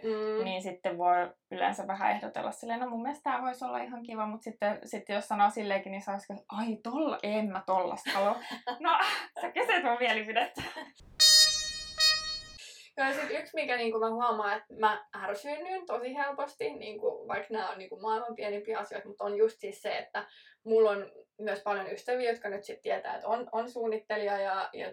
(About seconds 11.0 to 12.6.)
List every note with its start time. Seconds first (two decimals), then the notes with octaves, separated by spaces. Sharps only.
11.20 D#5
11.99 D#5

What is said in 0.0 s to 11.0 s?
Mm. Niin sitten voi yleensä vähän ehdotella silleen, no mun mielestä tämä voisi olla ihan kiva, mutta sitten, sitten jos sanoo silleenkin, niin saisiko, ai tolla, en mä tollasta halua. No, sä kysyt mun mielipidettä.